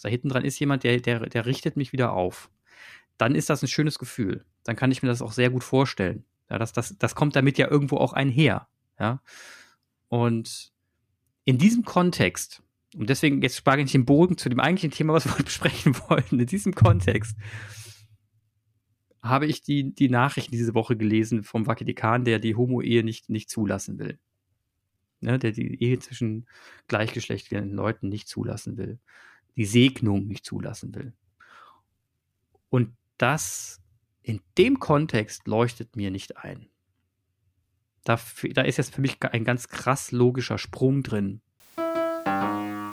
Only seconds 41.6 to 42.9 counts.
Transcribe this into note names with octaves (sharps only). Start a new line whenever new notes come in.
E4
E4
G2
G#2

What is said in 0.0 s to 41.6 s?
Da hinten dran ist jemand, der, der, der richtet mich wieder auf. Dann ist das ein schönes Gefühl. Dann kann ich mir das auch sehr gut vorstellen. Ja, das, das, das kommt damit ja irgendwo auch einher. Ja? Und in diesem Kontext, und deswegen jetzt spare ich den Bogen zu dem eigentlichen Thema, was wir besprechen wollten, in diesem Kontext, habe ich die, die Nachrichten diese Woche gelesen vom Vatikan, der die Homo-Ehe nicht, nicht zulassen will. Ne, der die Ehe zwischen gleichgeschlechtlichen Leuten nicht zulassen will. Die Segnung nicht zulassen will. Und das in dem Kontext leuchtet mir nicht ein. Da, da ist jetzt für mich ein ganz krass logischer Sprung drin,